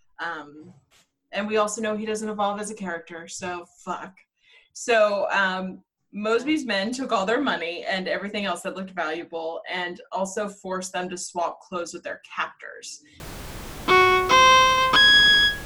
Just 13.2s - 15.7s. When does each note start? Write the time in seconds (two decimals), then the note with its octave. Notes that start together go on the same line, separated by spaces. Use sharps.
13.88 F#4
14.30 C5
14.93 G#6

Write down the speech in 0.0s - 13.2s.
Um, and we also know he doesn't evolve as a character, so fuck. So um, Mosby's men took all their money and everything else that looked valuable and also forced them to swap clothes with their captors